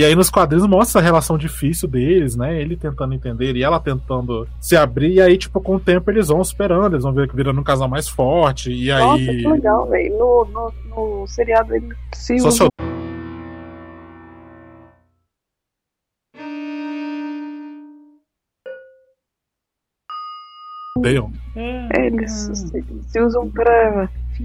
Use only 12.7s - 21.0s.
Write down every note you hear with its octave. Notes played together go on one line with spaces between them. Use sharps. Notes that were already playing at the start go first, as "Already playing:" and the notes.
B1 F2 B2 E3
D4 D#4
C5
D#6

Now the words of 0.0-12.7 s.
E aí nos quadrinhos mostra a relação difícil deles, né? Ele tentando entender e ela tentando se abrir, e aí, tipo, com o tempo eles vão superando, eles vão ver que virando um casal mais forte, e Nossa, aí. que legal, velho. No, no, no seriado eles se Só se usam.